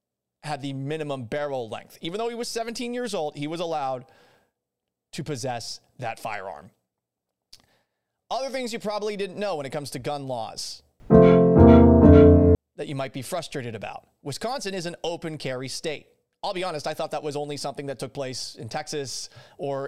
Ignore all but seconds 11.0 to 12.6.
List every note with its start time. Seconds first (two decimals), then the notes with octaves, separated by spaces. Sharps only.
11.10 C3 F3 A3
11.56 E2 C3 E3 A#3
12.01 F2 D3 A3